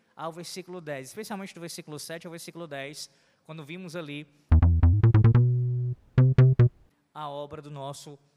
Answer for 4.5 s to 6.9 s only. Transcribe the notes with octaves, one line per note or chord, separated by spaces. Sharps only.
E2
F2
E2
F2
G#2
A#2
A2
A#2
B2
C3
C3
B2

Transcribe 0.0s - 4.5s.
ao versículo 10, especialmente do versículo 7 ao versículo 10, quando vimos ali